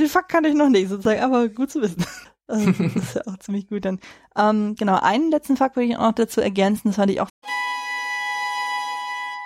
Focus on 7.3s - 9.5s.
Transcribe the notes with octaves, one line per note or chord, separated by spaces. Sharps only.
G#5 B5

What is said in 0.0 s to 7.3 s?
Den Fakt kann ich noch nicht sozusagen, aber gut zu wissen. Also, das ist ja auch ziemlich gut dann. Ähm, genau, einen letzten Fakt würde ich auch noch dazu ergänzen, das fand ich auch